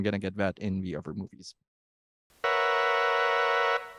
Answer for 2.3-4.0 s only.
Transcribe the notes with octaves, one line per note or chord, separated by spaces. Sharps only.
A#4 B4 C#5 E5 F#5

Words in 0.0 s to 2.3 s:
gonna get that in the other movies.